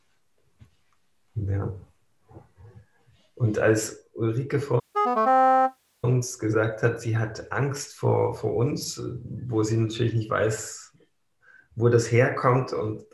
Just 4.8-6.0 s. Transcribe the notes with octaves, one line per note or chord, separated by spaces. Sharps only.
G#4
B3
A3
C4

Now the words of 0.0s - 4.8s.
ja. Und als Ulrike vor